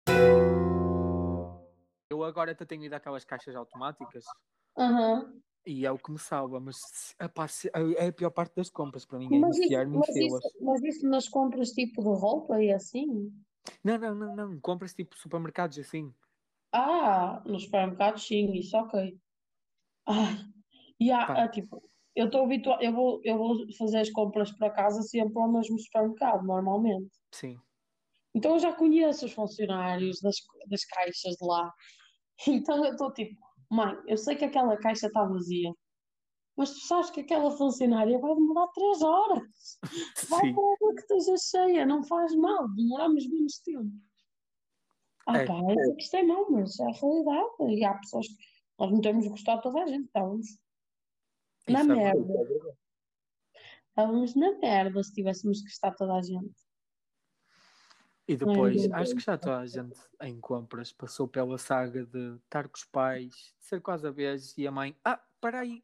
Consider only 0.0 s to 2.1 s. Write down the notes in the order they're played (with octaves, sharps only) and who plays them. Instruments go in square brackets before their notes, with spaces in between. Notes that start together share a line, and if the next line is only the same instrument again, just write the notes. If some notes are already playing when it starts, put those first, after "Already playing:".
[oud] F2 F#4 B4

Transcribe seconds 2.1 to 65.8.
Eu agora até tenho ido àquelas caixas automáticas Aham. E é o que me salva, mas epá, se- é a pior parte das compras para mim, é Mas isso, enfiar-me em mas, isso, mas isso nas compras tipo de roupa e assim? Não, não, não, não, compras tipo supermercados assim. Ah, nos supermercados sim, isso ok. Ah, e há, Pá. ah, tipo, eu estou habituado, eu vou, eu vou fazer as compras para casa sempre ao mesmo supermercado, normalmente. Sim. Então eu já conheço os funcionários das, das caixas de lá. Então eu estou tipo, mãe, eu sei que aquela caixa está vazia, mas tu sabes que aquela funcionária vai demorar três horas. Vai Sim. para que esteja cheia, não faz mal, demoramos menos tempo. Ah, É. pá, que isto é mau, mas é a realidade. E há pessoas que nós não temos de toda a gente, estávamos na é merda. Estávamos na merda se tivéssemos de toda a gente. E depois, Ai, acho que já toda a gente em compras passou pela saga de estar com os pais, de ser quase a vez, e a mãe, ah, para aí,